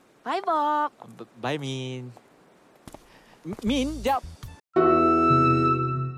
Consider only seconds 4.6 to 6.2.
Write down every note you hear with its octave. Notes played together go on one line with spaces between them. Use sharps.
E2 F#4 E5 E6
C3